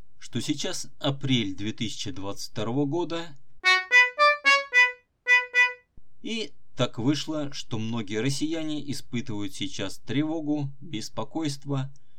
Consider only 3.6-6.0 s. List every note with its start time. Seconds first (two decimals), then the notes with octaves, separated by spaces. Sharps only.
3.65 F#4
3.92 B4
4.19 D5
4.46 C#5
4.73 B4
5.27 B4
5.54 B4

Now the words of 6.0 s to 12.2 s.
и так вышло, что многие россияне испытывают сейчас тревогу, беспокойство,